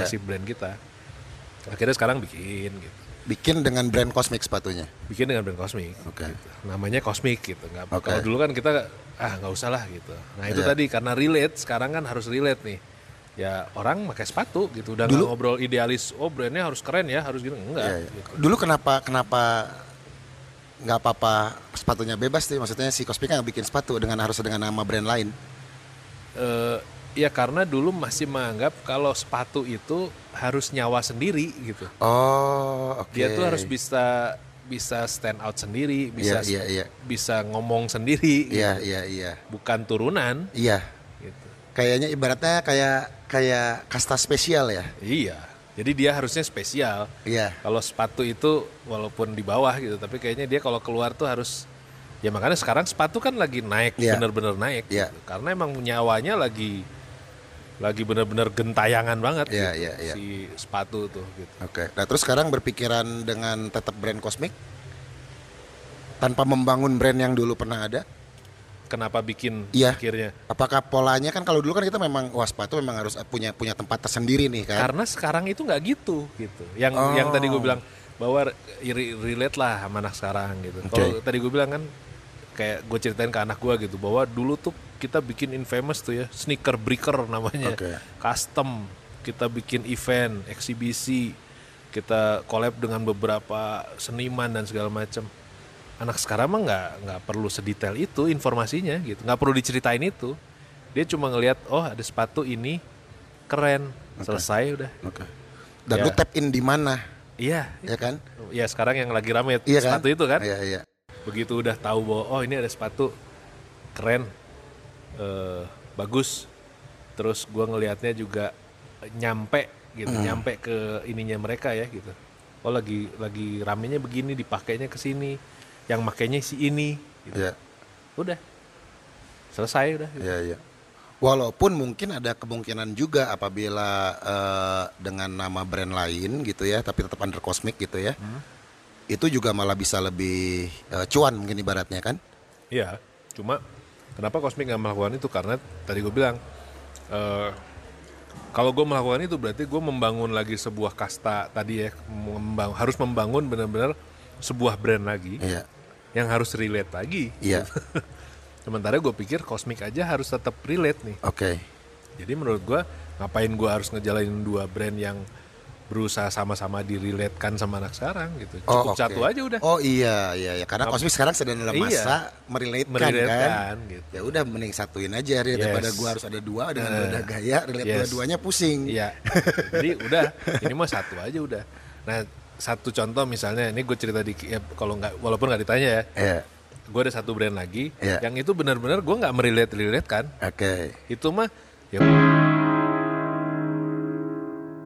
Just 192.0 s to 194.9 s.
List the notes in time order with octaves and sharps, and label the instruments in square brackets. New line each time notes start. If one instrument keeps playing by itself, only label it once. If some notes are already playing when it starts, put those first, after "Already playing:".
Already playing: [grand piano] D#3 G#3 C#4 E4